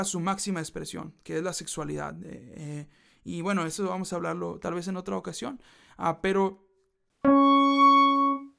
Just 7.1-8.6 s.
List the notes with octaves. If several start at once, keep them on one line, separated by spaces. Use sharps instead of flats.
C#4 C#6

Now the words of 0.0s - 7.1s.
a su máxima expresión, que es la sexualidad. Eh, y bueno, eso vamos a hablarlo tal vez en otra ocasión. Ah, pero